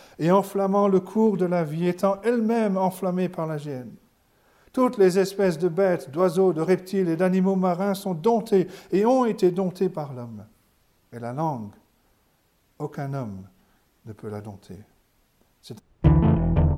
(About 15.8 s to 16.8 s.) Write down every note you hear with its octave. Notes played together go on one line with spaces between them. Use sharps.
A1 D2 D3 E3
F2 C#3 A3
E1
D#1 E2 D3